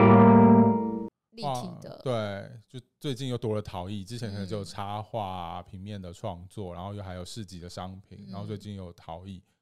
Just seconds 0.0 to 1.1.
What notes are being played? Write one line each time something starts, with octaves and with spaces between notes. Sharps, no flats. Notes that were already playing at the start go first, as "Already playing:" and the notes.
Already playing: A2 G3 A#3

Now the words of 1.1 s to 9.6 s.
立体的，对，就最近又多了陶艺，之前可能就有插画、平面的创作，然后又还有市集的商品，然后最近有陶艺，